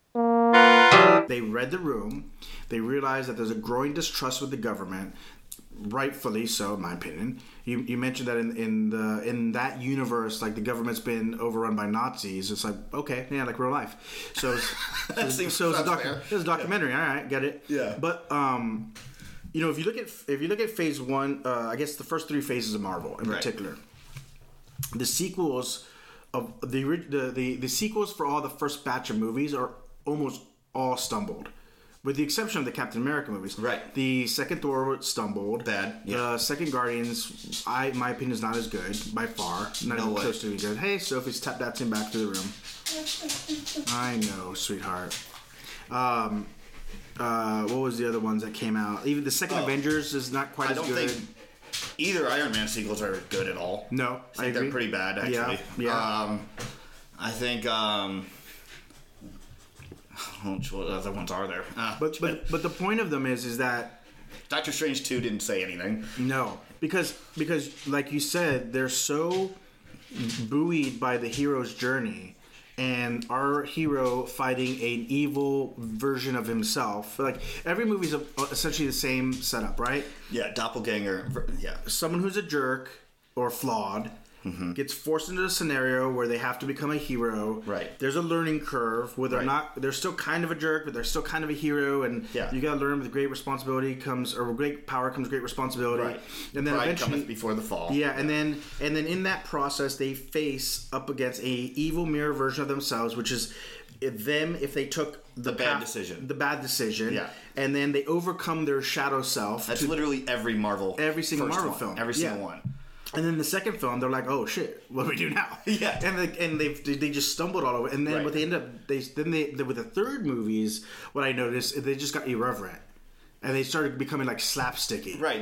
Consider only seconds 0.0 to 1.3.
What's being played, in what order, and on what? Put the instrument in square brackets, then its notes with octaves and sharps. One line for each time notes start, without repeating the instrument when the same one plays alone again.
[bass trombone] A#3
[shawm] F4 [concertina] B4 F#5 A#5
[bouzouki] E3 G3 D4 [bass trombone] F#3 [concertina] G4 D#6 E6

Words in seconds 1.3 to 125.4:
They, read the room, they realized that there's a growing distrust with the government, rightfully so, in my opinion. You, you mentioned that in, in the in that universe, like the government's been overrun by Nazis. It's like okay, yeah, like real life. So it's, so, so it's a, docu- it's a documentary. All right, get it. Yeah. But um, you know, if you look at if you look at Phase One, uh, I guess the first three phases of Marvel in Right. particular the sequels of the, the the the sequels for all the first batch of movies are almost all stumbled, with the exception of the Captain America movies. Right. The second Thor stumbled. Bad, yeah. The second Guardians, I my opinion, is not as good by far. Not No even way. close to being good. Hey, Sophie's tap dancing back to the room. I know, sweetheart. Um. Uh, what was the other ones that came out? Even the second Oh. Avengers is not quite I as don't good. think either Iron Man sequels are good at all. no, I I, think agree. they're pretty bad actually. Yeah, yeah. Um, I think. Um, which other ones are there? Uh, But but but the point of them is is that Doctor Strange two didn't say anything. no because because like you said they're so buoyed by the hero's journey and our hero fighting an evil version of himself. Like every movie's essentially the same setup, right? Yeah, doppelganger. Yeah. Someone who's a jerk or flawed Mm-hmm. gets forced into a scenario where they have to become a hero. Right. There's a learning curve where they're Right. not. They're still kind of a jerk, but they're still kind of a hero. And Yeah. you got to learn with great responsibility comes, or great power comes great responsibility. Right. And then Pride eventually, cometh before the fall. yeah, and then and then in that process, they face up against a evil mirror version of themselves, which is them if they took the, bad path- decision. the bad decision, Yeah. and then they overcome their shadow self. That's literally every Marvel. Every single Marvel one. film. Every single Yeah. one. And then the second film, they're like, "Oh shit, what do we do now?" Yeah. and they, and they've they just stumbled all over. And then Right. what they end up they then they with the third movies, what I noticed is they just got irreverent, and they started becoming like slapsticky, Right.